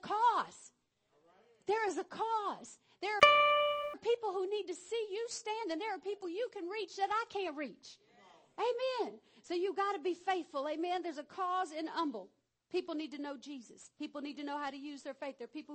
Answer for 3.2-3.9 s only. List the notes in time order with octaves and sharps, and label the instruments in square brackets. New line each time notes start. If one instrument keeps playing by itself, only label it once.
[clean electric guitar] D5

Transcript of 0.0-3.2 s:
cause. There is a cause. There